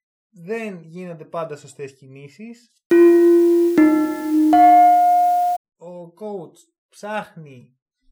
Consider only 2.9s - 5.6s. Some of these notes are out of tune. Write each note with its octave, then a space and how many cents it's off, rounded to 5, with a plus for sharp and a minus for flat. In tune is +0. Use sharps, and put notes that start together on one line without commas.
F4 -30
D#4 -15
F5 +35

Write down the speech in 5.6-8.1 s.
Ο coach ψάχνει